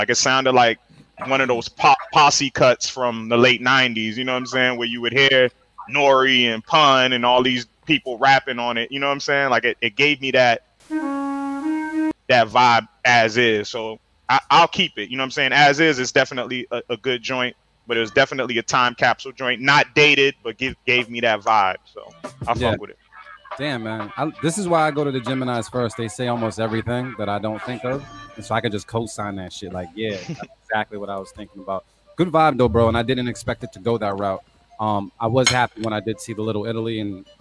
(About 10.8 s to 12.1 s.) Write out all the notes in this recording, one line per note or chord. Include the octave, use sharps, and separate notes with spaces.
D#4
C#4
D#4
D#4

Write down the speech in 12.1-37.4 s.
that vibe as is. So I, i'll keep it you know what i'm saying? As is it's definitely a, a good joint but it was definitely a time capsule joint, not dated, but give, gave me that vibe. So I Yeah. fuck with it. Damn, man. I, this is why I go to the Gemini's first. They say almost everything that I don't think of. And so I can just co sign that shit. Like, yeah, that's exactly what I was thinking about. Good vibe, though, bro. And I didn't expect it to go that route. Um, I was happy when I did see the Little Italy and